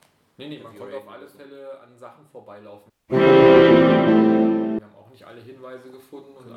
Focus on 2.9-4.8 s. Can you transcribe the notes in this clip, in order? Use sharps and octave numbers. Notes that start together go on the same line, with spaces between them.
C3 E3 G3 C4
C#3
C3
B2
A#2
A2
A2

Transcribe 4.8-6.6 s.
Wir haben auch nicht alle Hinweise gefunden und Genau.